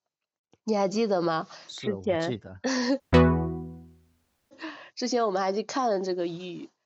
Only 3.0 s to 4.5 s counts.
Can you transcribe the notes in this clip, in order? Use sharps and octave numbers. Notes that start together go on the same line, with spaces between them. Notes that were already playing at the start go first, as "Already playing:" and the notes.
E2 E3 B3 F#4 B4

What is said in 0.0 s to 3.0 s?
你还记得吗？之前记得。